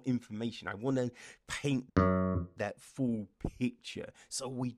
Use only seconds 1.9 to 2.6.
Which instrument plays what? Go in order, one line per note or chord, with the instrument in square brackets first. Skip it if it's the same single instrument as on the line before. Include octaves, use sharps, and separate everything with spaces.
[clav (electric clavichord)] F#2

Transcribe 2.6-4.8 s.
that full picture so we